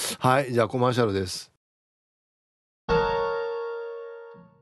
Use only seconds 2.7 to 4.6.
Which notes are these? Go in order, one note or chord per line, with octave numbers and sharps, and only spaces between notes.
A#4 C#5 D#5 F#5 A5 A#5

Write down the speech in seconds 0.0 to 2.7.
はいじゃあコマーシャルです。